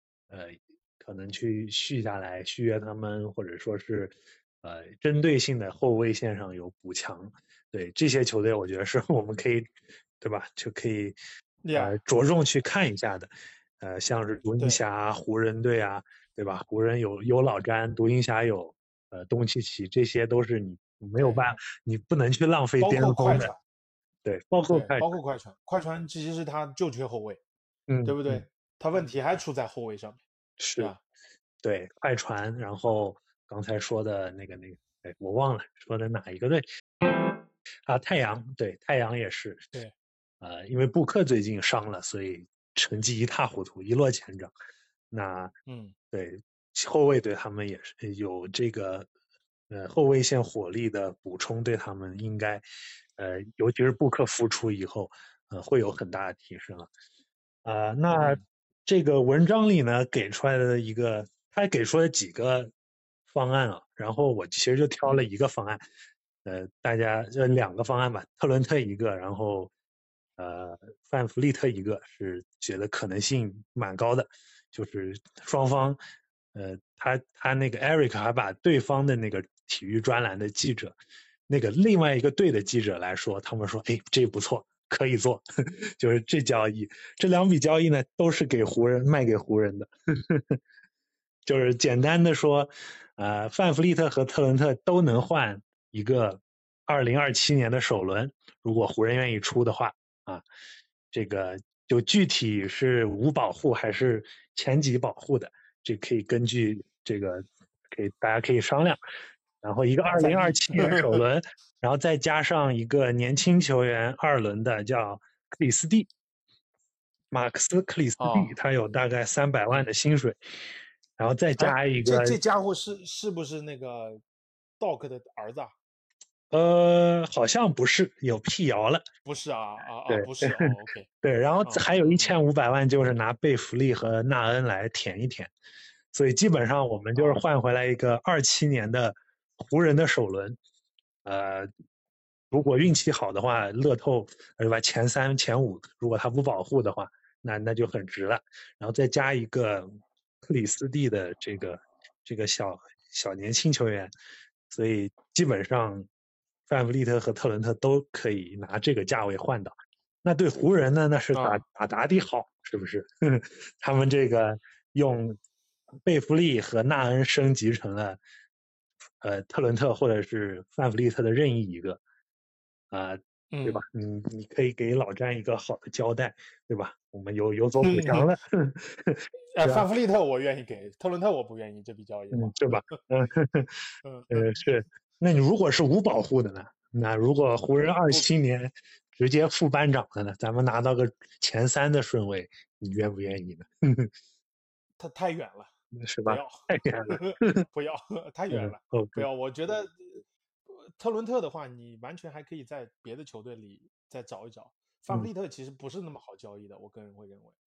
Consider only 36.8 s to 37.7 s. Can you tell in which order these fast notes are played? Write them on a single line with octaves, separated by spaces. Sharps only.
F3 C4 A3 E3 G3